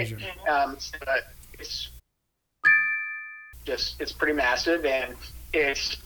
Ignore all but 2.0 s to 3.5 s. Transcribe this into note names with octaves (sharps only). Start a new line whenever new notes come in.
D#6 G#6 A6 D7